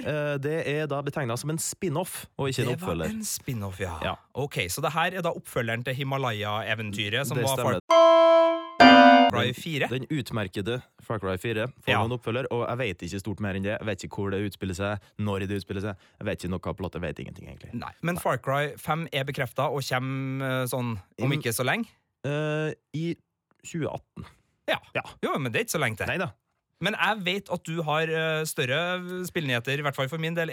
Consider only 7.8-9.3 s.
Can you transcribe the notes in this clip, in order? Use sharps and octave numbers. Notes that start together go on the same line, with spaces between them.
E4 C6
B3 C4 B4 D5 F5 A#5 G6